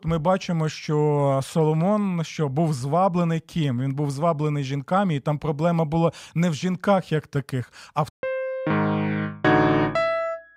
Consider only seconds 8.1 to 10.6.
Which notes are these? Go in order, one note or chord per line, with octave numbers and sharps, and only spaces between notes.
C5
G#2 D#3
A1 D3 D#4 F#4 F#5 G#6
E5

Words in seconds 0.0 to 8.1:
Ми бачимо, що Соломон що був зваблений ким? Він був зваблений жінками, і там проблема була не в жінках, як таких, а в